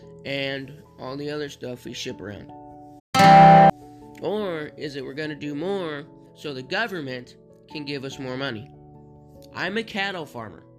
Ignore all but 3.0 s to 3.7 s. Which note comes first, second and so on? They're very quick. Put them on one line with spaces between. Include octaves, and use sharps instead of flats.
C4 G3 E3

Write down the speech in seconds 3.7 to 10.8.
Or is it we're going to do more so the government can give us more money? I'm a cattle farmer.